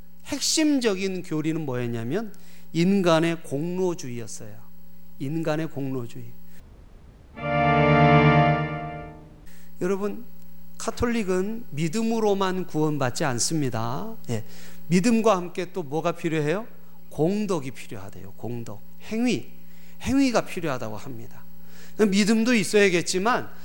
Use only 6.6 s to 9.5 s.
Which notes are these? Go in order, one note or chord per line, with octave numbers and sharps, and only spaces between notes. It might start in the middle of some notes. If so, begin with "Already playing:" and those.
D#2 D3 D#3 A4 D5 F5